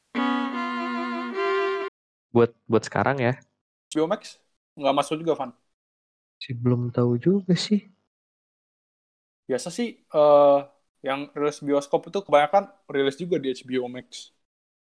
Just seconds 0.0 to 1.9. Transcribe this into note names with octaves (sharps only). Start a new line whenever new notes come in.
B3 C#4
B3 F4
F4 G4